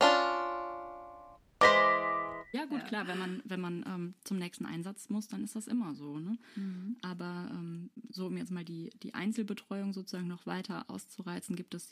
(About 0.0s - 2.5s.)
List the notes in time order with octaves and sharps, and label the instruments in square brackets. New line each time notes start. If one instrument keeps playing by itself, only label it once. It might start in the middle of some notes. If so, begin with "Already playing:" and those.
[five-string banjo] C#4 D4 F4
[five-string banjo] E3 G#3 C5 [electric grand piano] D6 A#6 B6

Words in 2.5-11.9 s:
Ja gut, ja. klar, wenn man, wenn man ähm, zum nächsten Einsatz muss, dann ist das immer so. Ne? Mhm. Aber ähm, so um jetzt mal die, die Einzelbetreuung sozusagen noch weiter auszureizen, gibt es